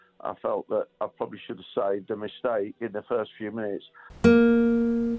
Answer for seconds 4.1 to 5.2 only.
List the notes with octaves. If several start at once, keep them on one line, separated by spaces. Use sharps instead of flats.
A#3